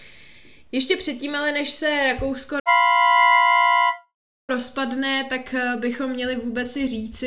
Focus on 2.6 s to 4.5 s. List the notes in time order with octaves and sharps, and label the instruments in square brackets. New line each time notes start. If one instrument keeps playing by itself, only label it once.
[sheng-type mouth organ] F5 B5 C6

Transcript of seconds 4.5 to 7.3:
rozpadne, tak eh, bychom měli vůbec si říci,